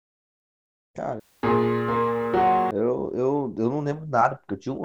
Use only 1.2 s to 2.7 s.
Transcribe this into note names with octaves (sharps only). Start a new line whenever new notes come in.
A#2 G#4
A#3
F#3 F#4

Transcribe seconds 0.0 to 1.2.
Cara,